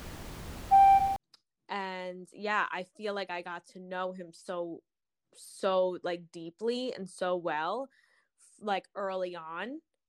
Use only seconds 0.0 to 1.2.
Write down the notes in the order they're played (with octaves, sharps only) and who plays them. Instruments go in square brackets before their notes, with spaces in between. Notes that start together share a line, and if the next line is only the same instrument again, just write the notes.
[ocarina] G5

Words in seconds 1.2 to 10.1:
and yeah i feel like i got to know him so so like deeply and so well like early on